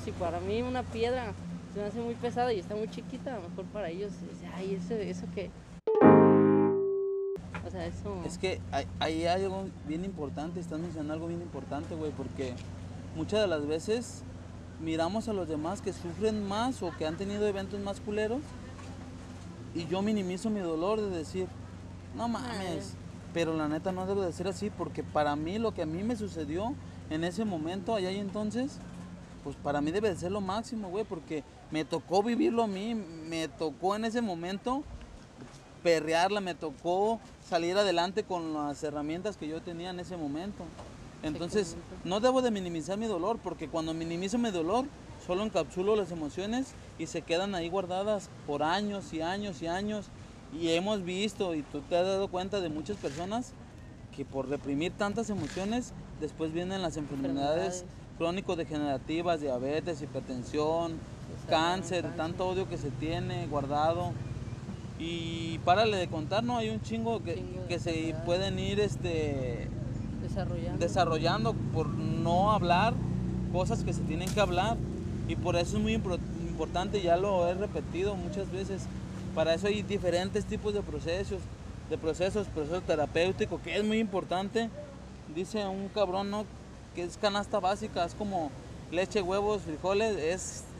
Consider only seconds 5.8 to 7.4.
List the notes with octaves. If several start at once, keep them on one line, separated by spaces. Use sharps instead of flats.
A4
G#4
G#2 D#3 G#3 C4 G4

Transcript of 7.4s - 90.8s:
o sea, eso... Es que ahí hay algo bien importante, estás mencionando algo bien importante, güey, porque muchas de las veces miramos a los demás que sufren más o que han tenido eventos más culeros y yo minimizo mi dolor de decir, no mames, pero la neta no debe de ser así porque para mí lo que a mí me sucedió en ese momento, allá y entonces, pues para mí debe de ser lo máximo, güey, porque me tocó vivirlo a mí, me tocó en ese momento perrearla, me tocó salir adelante con las herramientas que yo tenía en ese momento. Entonces, no debo de minimizar mi dolor, porque cuando minimizo mi dolor, solo encapsulo las emociones y se quedan ahí guardadas por años y años y años. Y hemos visto, y tú te has dado cuenta de muchas personas que por reprimir tantas emociones, después vienen las enfermedades Enfermedades. crónico-degenerativas, diabetes, hipertensión, cáncer, cáncer. tanto odio que se tiene guardado. Y párale de contar, ¿no? Hay un chingo que, Chingo que se pueden ir este, Desarrollando. desarrollando por no hablar cosas que se tienen que hablar. Y por eso es muy importante, ya lo he repetido muchas veces, para eso hay diferentes tipos de procesos, de procesos, proceso terapéutico, que es muy importante. Dice un cabrón, ¿no? Que es canasta básica, es como leche, huevos, frijoles, es